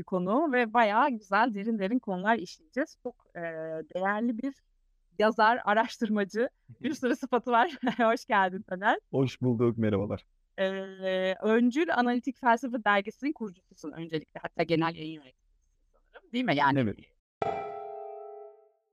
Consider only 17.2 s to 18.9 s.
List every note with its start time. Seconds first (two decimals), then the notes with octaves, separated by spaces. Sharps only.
17.42 G#4 A4 E5 F5 G5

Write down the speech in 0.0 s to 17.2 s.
konu ve bayağı güzel derin derin konular işleyeceğiz. Çok e, değerli bir yazar, araştırmacı. Bir sürü sıfatı var. hoş geldin Taner. Hoş bulduk, merhabalar. Ee, Öncül Analitik Felsefe Dergisi'nin kurucususun öncelikle. Hatta genel yayın sanırım. Değil mi? Yani Evet.